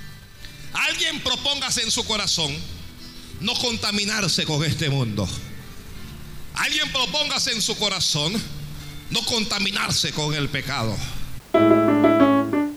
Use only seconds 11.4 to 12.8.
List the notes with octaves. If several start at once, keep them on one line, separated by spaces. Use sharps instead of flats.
A2 G#3 E4
E4
D4
E4
C#4
D4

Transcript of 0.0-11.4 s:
Alguien propóngase en su corazón no contaminarse con este mundo. Alguien propóngase en su corazón no contaminarse con el pecado.